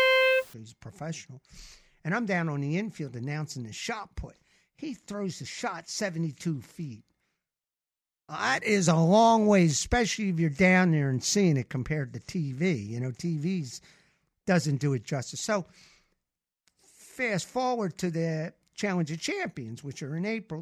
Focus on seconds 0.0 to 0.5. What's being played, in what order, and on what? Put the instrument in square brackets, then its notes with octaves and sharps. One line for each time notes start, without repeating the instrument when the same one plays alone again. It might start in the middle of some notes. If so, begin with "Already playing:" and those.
Already playing: [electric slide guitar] C5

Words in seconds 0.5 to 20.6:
He's a professional. And I'm down on the infield announcing the shot put. He throws the shot 72 feet. Uh, that is a long ways, especially if you're down there and seeing it compared to TV. You know, TV's doesn't do it justice. So fast forward to the Challenge of Champions, which are in April.